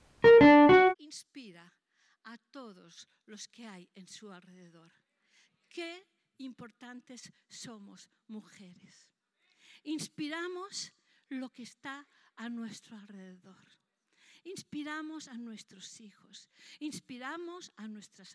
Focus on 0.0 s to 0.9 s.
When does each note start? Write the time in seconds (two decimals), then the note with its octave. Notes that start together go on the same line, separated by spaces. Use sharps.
0.24 A#4
0.41 D4
0.69 F#4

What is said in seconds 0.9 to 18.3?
inspira a todos los que hay en su alrededor. ¿Qué importantes somos mujeres. Inspiramos lo que está a nuestro alrededor. Inspiramos a nuestros hijos, inspiramos a nuestras